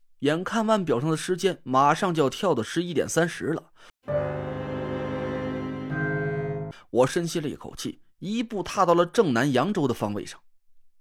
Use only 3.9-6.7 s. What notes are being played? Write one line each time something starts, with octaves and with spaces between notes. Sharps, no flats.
G1 D2 G#2 B2 C4 D5 F#5
G#1 C#3 G6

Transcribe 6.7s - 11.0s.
我深吸了一口气，一步踏到了正南扬州的方位上。